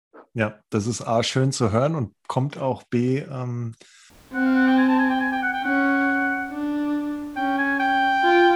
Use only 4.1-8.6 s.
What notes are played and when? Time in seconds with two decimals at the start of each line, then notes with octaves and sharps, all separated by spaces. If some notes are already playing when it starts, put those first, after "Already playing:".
4.34 C4 F#5
4.46 F5
4.55 F#5
4.67 G5
4.78 G#5
4.88 A5
4.99 G#5
5.10 G5
5.20 G#5
5.32 G5
5.42 F#5
5.53 G5
5.63 C#4 F#5
6.50 D4
7.36 C#4 G5
7.58 G#5
7.80 G5
8.23 F4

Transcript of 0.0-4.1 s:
Ja, das ist A, schön zu hören und kommt auch B, ähm,